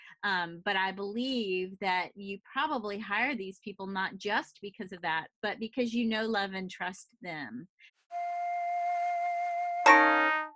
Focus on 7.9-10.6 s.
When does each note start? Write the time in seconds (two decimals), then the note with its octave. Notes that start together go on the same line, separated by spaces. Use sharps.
8.12 F5
9.86 D#3 C#4 D#4 A5 A#6 D7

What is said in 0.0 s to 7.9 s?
Um, but I believe that you probably hire these people not just because of that, but because you know, love, and trust them.